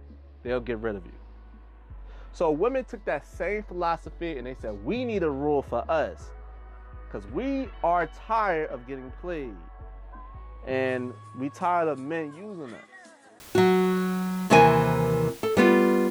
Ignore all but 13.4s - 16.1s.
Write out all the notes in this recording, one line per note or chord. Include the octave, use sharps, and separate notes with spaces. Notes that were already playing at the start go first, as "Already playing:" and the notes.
F#3 F#4
D#2 C3 E3 C4 A#4 G#5
A4
G3 B3 F4